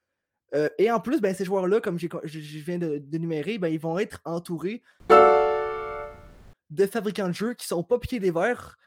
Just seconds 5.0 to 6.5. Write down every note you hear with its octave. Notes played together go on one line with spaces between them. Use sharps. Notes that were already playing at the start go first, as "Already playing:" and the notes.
F#4 A4 D5 F5 E6